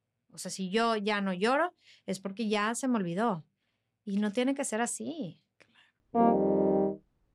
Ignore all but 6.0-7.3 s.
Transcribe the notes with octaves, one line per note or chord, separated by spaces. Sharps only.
F2 D#3 G3 A#3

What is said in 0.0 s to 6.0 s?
O sea, si yo ya no lloro, es porque ya se me olvidó. Y no tiene que ser así.